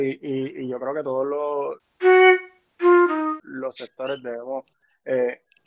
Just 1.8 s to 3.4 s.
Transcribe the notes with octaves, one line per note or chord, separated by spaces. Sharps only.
F#4
F4
D#4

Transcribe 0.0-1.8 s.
y, y, yo creo que todos los,